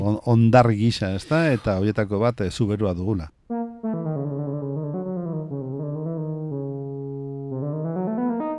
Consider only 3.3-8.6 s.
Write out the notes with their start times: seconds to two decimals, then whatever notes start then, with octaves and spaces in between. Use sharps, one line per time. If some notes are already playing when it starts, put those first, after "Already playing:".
3.50 A#3
3.83 A3
3.93 E3
4.05 D#3
4.16 C#3
4.24 D3
4.31 C#3
4.38 D3
4.47 C#3
4.53 D3
4.62 C#3
4.76 D#3
4.84 D3
4.94 F#3
5.05 F#3
5.16 F3
5.26 E3
5.33 D#3
5.50 C#3
5.62 C3
5.72 C#3
5.79 D#3
5.83 D3
5.95 D#3
6.06 E3
6.17 D#3
6.51 C#3
7.51 C3
7.62 D3
7.73 D#3
7.84 E3
7.96 F#3
8.07 A3
8.18 B3
8.30 A#3
8.40 D#4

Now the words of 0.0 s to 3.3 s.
ondar gisa, ez da, eta horietako bat e, zuberua dugula.